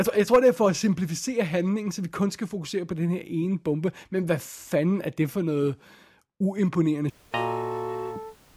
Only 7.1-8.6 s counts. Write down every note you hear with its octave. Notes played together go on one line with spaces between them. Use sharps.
A#2 F#4 A4 D#5 A#5